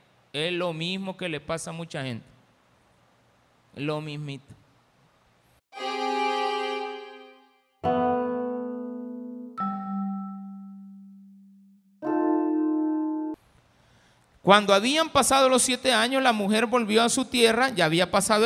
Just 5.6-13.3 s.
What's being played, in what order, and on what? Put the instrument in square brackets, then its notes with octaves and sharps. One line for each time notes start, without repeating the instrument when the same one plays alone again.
[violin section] C4 G4 G#4 G5
[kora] A3 B3
[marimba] G3 E6
[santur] D#4 F4 A4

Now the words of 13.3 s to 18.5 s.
Cuando habían pasado los siete años, la mujer volvió a su tierra, ya había pasado